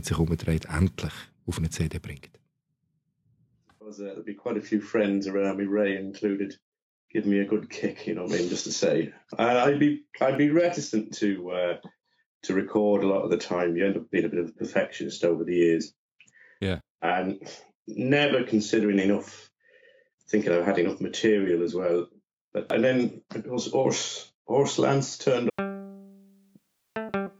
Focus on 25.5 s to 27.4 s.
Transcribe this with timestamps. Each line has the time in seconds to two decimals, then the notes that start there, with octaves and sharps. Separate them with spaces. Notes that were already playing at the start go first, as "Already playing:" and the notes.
25.59 G3
26.96 A3
27.14 G3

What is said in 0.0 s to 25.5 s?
sich herumdreht, endlich auf eine CD bringt. Was uh, there'd be quite a few friends around me, Ray included, give me a good kick. You know what I mean? Just to say, I'd be I'd be reticent to uh, to record a lot of the time. You end up being a bit of a perfectionist over the years. Yeah, and never considering enough, thinking I've had enough material as well. But and then it was Urs Urs Lanz turned